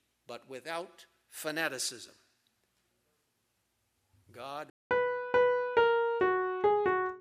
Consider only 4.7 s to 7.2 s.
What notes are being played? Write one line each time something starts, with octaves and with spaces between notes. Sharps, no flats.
B4
B4
A#4
F#4
G#4
F#4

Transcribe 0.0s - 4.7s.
but without fanaticism. God